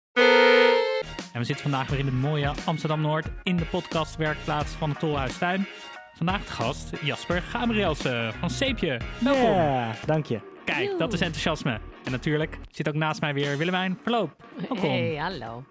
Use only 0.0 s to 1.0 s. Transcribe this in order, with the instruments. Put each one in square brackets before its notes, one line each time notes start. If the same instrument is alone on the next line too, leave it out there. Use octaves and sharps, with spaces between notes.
[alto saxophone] B3 [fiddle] A4 C5 [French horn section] A#4